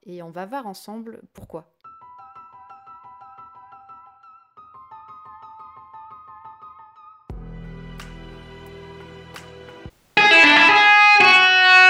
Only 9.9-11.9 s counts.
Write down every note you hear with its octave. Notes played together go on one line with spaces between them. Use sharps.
G#4
E4
D4
E4
G#4
F#4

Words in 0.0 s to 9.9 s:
Et on va voir ensemble pourquoi.